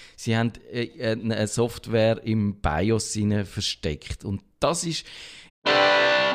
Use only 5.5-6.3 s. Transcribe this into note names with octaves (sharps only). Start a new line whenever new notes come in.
D3 G3 C4 B4 D5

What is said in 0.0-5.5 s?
Sie haben äh, eine Software im BIOS versteckt. Und das ist